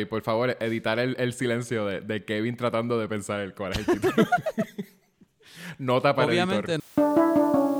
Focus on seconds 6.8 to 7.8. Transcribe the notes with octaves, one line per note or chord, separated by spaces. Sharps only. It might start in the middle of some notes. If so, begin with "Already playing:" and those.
D4
E4
D4
C#4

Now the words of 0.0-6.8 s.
Y por favor, editar el, el silencio de, de Kevin tratando de pensar el cuál es el título. Nota para el obviamente editor.